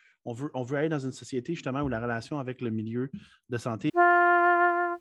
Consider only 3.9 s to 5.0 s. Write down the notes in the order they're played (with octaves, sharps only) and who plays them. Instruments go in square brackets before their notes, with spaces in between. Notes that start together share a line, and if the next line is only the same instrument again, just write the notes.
[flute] F4